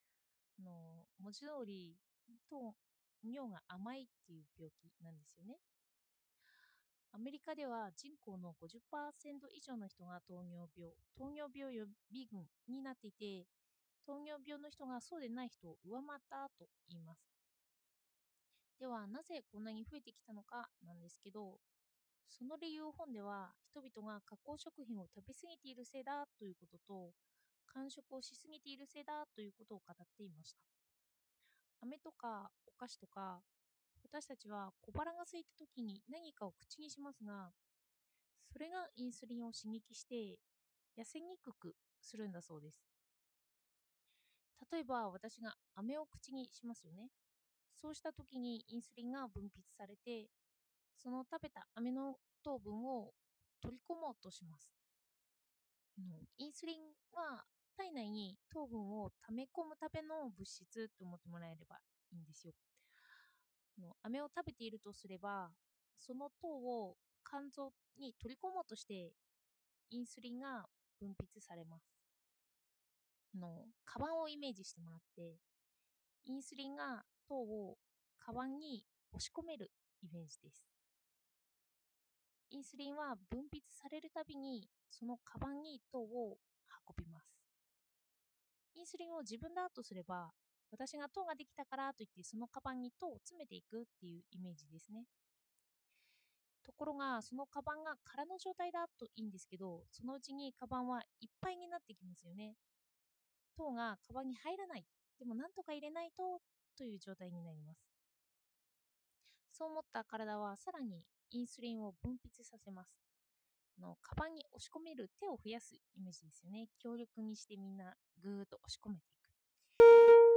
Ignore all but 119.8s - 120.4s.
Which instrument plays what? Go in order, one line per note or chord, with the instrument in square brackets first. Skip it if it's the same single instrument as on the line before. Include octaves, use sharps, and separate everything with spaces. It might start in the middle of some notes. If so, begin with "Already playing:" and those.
Already playing: [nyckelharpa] A#4